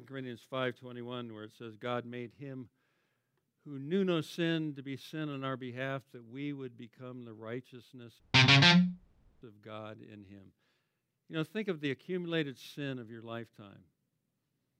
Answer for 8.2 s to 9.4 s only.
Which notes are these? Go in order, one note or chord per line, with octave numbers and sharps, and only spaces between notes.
C3
C#3
F3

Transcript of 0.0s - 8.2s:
Corinthians 5:21 where it says God made him who knew no sin to be sin on our behalf that we would become the righteousness